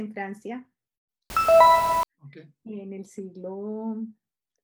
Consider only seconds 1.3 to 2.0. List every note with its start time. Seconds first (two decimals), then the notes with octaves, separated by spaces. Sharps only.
1.37 E6
1.48 E5
1.60 B5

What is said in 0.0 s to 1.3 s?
en Francia